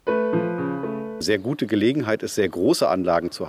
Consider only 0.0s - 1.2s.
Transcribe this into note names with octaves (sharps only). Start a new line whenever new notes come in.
A3 B4
F3
C#3
A3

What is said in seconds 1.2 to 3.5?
sehr gute Gelegenheit ist, sehr große Anlagen zu